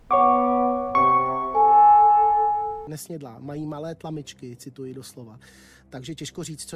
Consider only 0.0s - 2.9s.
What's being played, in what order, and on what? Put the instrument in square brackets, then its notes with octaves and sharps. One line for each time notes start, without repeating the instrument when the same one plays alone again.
[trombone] B3 [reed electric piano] C#5 C#6 D6 [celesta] F#5
[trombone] C3 [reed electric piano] C#6
[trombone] A4 [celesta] G#5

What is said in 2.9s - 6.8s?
nesnědla. Mají malé tlamičky, cituji doslova. Takže těžko říct, co